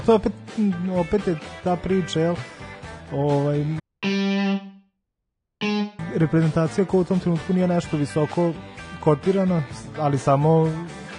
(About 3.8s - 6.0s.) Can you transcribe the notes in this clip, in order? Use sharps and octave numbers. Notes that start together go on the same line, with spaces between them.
G3
G#3